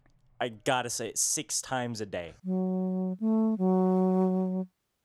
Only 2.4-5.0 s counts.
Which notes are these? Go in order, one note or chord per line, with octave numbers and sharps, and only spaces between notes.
F#3
A3
F#3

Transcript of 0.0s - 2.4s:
I gotta say it six times a day.